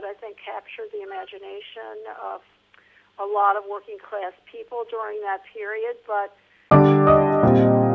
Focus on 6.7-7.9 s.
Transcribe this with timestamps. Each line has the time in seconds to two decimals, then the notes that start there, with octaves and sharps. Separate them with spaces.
6.71 D3 G3 D4 D5 D6
7.07 D#5 D#6
7.43 A#2 G3 C4